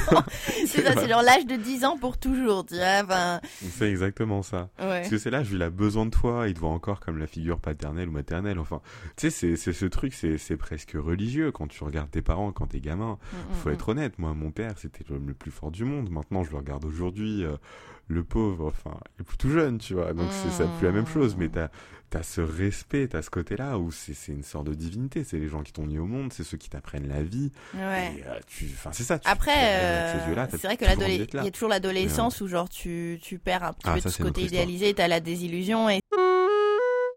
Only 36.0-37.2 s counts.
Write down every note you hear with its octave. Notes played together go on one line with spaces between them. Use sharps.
G#4
F#4
G#4
B4